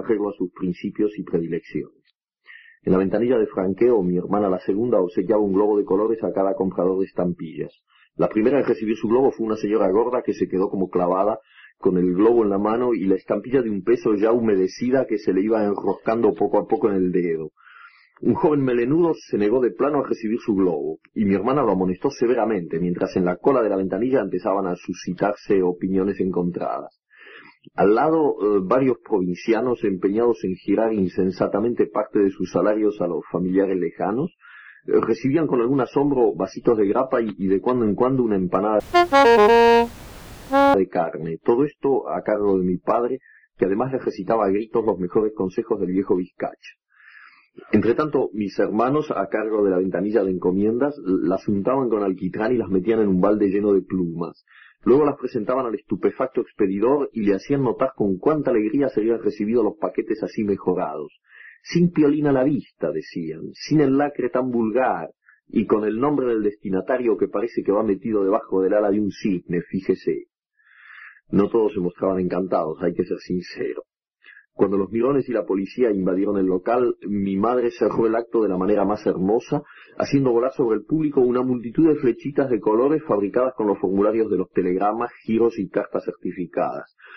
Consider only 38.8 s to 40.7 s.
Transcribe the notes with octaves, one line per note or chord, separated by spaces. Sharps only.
F4
C#4
A#3
G#3
A#3
C#4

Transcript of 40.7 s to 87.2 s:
de carne. Todo esto a cargo de mi padre, que además les recitaba a gritos los mejores consejos del viejo Vizcacha. Entre tanto, mis hermanos, a cargo de la ventanilla de encomiendas, las untaban con alquitrán y las metían en un balde lleno de plumas. Luego las presentaban al estupefacto expedidor y le hacían notar con cuánta alegría se habían recibido los paquetes así mejorados. Sin piolín a la vista, decían, sin el lacre tan vulgar, y con el nombre del destinatario que parece que va metido debajo del ala de un cisne, fíjese. No todos se mostraban encantados, hay que ser sincero. Cuando los mirones y la policía invadieron el local, mi madre cerró el acto de la manera más hermosa, haciendo volar sobre el público una multitud de flechitas de colores fabricadas con los formularios de los telegramas, giros y cartas certificadas.